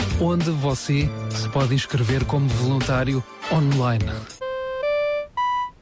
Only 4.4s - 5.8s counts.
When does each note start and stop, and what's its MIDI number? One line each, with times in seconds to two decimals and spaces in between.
4.41 4.80 72
4.83 5.21 74
5.37 5.64 83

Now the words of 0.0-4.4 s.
onde você se pode inscrever como voluntário online.